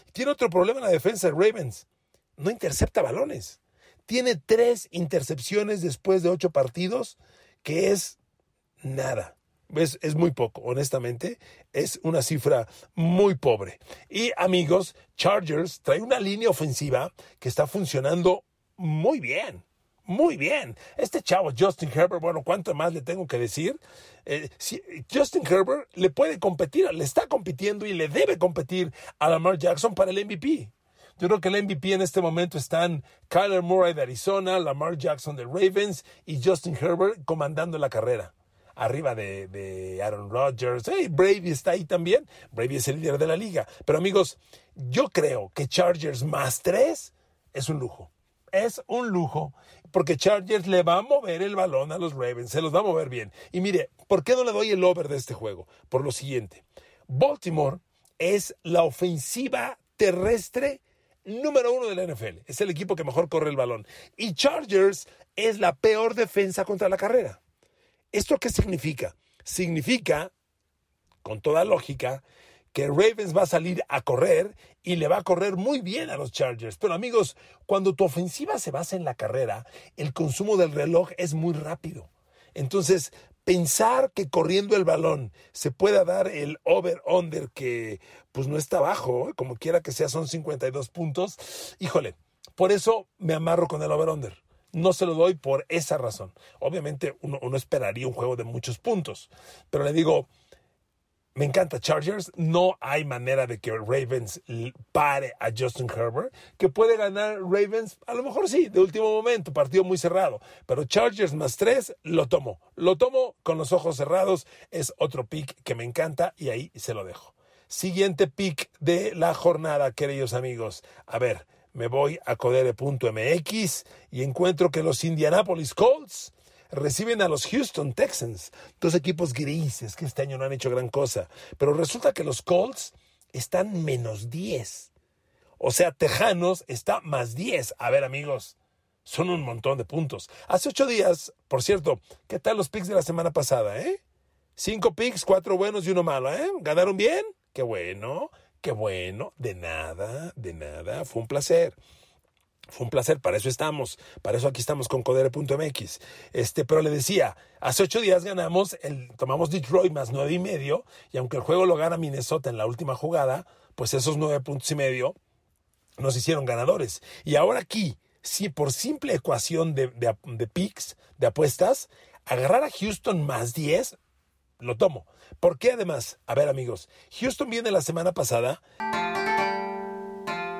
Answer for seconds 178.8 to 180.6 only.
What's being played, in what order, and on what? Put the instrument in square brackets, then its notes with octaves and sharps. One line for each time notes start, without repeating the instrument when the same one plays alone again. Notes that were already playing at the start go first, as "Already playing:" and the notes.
Already playing: [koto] A3 G4
F3 F4
G4
A4
G3 G4
F3 F4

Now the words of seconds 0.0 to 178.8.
Tiene otro problema en la defensa de Ravens. No intercepta balones tiene tres intercepciones después de ocho partidos, que es nada. Es, es, muy poco, honestamente. Es una cifra muy pobre. Y amigos, Chargers trae una línea ofensiva que está funcionando muy bien. Muy bien. Este chavo, Justin Herbert, bueno, ¿cuánto más le tengo que decir? Eh, Justin Herbert le puede competir, le está compitiendo y le debe competir a Lamar Jackson para el MVP. Yo creo que el MVP en este momento están Kyler Murray de Arizona, Lamar Jackson de Ravens y Justin Herbert comandando la carrera. Arriba de, Aaron Rodgers. Hey, Brady está ahí también. Brady es el líder de la liga. Pero amigos, yo creo que Chargers más tres es un lujo. Es un lujo, porque Chargers le va a mover el balón a los Ravens, se los va a mover bien. Y mire, ¿por qué no le doy el over de este juego? Por lo siguiente, Baltimore es la ofensiva terrestre número uno de la NFL. Es el equipo que mejor corre el balón. Y Chargers es la peor defensa contra la carrera. ¿Esto qué significa? Significa, con toda lógica, que Ravens va a salir a correr y le va a correr muy bien a los Chargers. Pero amigos, cuando tu ofensiva se basa en la carrera, el consumo del reloj es muy rápido. Entonces, pensar que corriendo el balón se pueda dar el over-under que pues no está bajo, ¿eh? como quiera que sea, son 52 puntos, híjole, por eso me amarro con el over-under. No se lo doy por esa razón. Obviamente uno, uno esperaría un juego de muchos puntos, pero le digo, me encanta Chargers. No hay manera de que Ravens pare a Justin Herbert. Que puede ganar Ravens, a lo mejor sí, de último momento, partido muy cerrado. Pero Chargers más tres, lo tomo. Lo tomo con los ojos cerrados. Es otro pick que me encanta y ahí se lo dejo. Siguiente pick de la jornada, queridos amigos. A ver, me voy a codere.mx y encuentro que los Indianapolis Colts reciben a los Houston Texans, dos equipos grises que este año no han hecho gran cosa. Pero resulta que los Colts están menos 10. O sea, Tejanos está más 10. A ver, amigos, son un montón de puntos. Hace ocho días, por cierto, ¿qué tal los picks de la semana pasada, eh? Cinco picks, cuatro buenos y uno malo, ¿eh? ¿Ganaron bien? Qué bueno, qué bueno. De nada, de nada. Fue un placer. Fue un placer, para eso estamos, para eso aquí estamos con Codere.mx. Este, pero le decía, hace ocho días ganamos, el, tomamos Detroit más nueve y medio, y aunque el juego lo gana Minnesota en la última jugada, pues esos nueve puntos y medio nos hicieron ganadores. Y ahora aquí, si por simple ecuación de, de, de picks, de apuestas, agarrar a Houston más diez, lo tomo. ¿Por qué además? A ver amigos, Houston viene la semana pasada